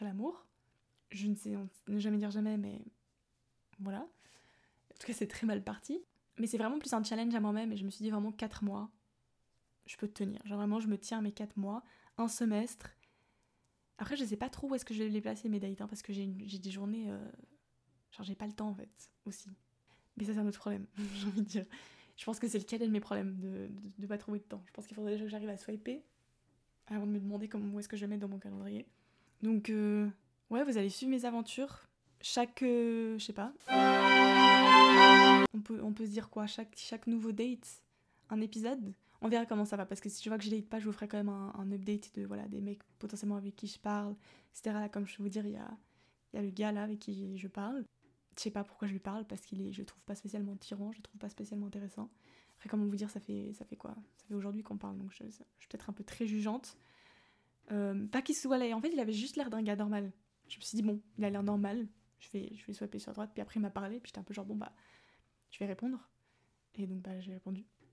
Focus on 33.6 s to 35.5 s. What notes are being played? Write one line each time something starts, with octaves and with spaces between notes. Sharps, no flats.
G3 C4 E5 G5
G5 B5
G5 B5
A5 C6
G5 B5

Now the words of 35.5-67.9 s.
on peut, on peut se dire quoi? Chaque, chaque nouveau date, un épisode? On verra comment ça va, parce que si je vois que je date pas, je vous ferai quand même un, update de voilà, des mecs potentiellement avec qui je parle, etc. Comme je vous dire, il y a, y a le gars là avec qui je parle. Je sais pas pourquoi je lui parle, parce qu'il est, je trouve pas spécialement tyran, je trouve pas spécialement intéressant. Après, comment vous dire, ça fait, ça fait quoi? Ça fait aujourd'hui qu'on parle, donc je, je suis peut-être un peu très jugeante. Euh, pas qu'il soit là, en fait, il avait juste l'air d'un gars normal. Je me suis dit, bon, il a l'air normal, je vais, je vais swapper sur droite, puis après il m'a parlé, puis j'étais un peu genre, bon bah, je vais répondre. Et donc, bah, j'ai répondu.